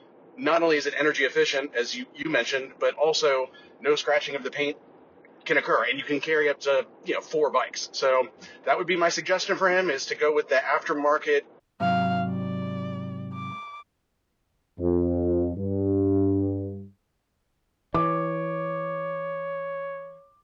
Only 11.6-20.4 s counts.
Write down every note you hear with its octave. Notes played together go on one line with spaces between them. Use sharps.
G#2 C3 F#3 F5
D5
D6
F2
G2
E3 C#5 D6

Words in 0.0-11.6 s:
not only is it energy efficient, as you, you mentioned, but also no scratching of the paint can occur and you can carry up to, you know, four bikes. So that would be my suggestion for him is to go with the aftermarket